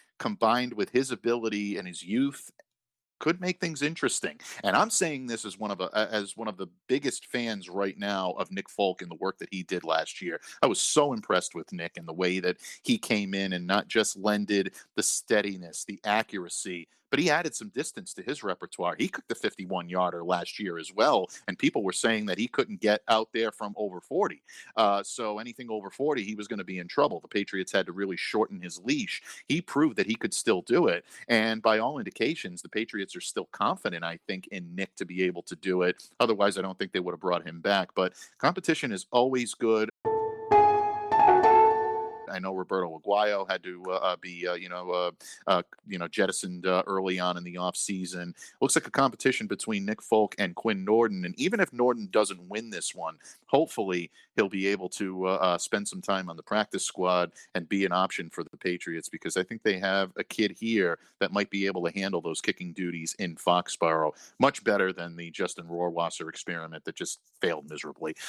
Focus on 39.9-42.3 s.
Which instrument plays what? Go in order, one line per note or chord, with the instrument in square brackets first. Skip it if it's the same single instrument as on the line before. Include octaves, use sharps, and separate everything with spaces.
[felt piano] A4 A5
G#4 G#5
A5
G#5
F#4 F#5
A4 A5